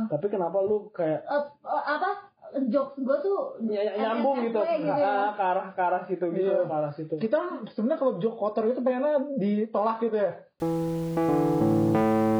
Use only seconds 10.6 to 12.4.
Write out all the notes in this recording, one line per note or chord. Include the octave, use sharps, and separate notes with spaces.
E3
E3
D3
A2
A2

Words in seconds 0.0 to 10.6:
Tapi kenapa lu kayak Eh, eh, apa jokes gue tuh ny- ny- nyambung gitu, gitu ya. Ke arah ke arah situ gitu, Iya. ke arah situ. kita sebenarnya kalau jok kotor itu pengennya ditolak gitu ya